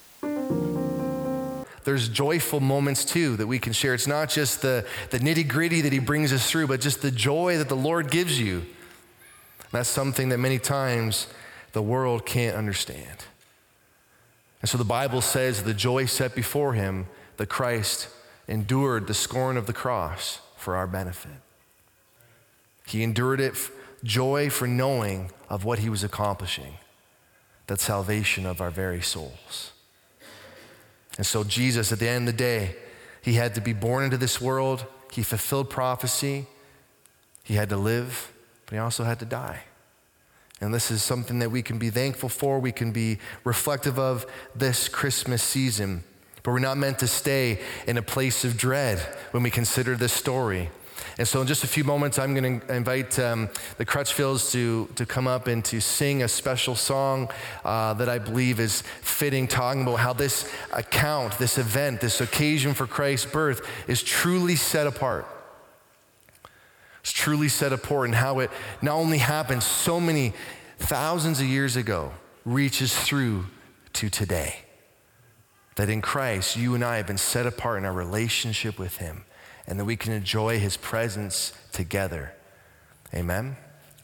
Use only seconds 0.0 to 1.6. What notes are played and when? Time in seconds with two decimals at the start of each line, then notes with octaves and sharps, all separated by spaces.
0.23 D4
0.36 C4
0.50 D#2 D3 F3 A#3
0.76 C4
0.99 C4
1.25 C4